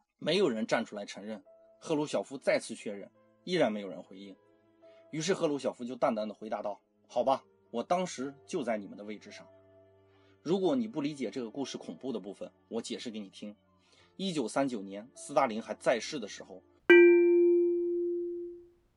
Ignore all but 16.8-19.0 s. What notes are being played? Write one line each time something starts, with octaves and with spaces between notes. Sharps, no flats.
F4 D7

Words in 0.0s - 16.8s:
没有人站出来承认。赫鲁晓夫再次确认，依然没有人回应。于是赫鲁晓夫就淡淡的回答道：“好吧，我当时就在你们的位置上。如果你不理解这个故事恐怖的部分，我解释给你听。一九三九年，斯大林还在世的时候，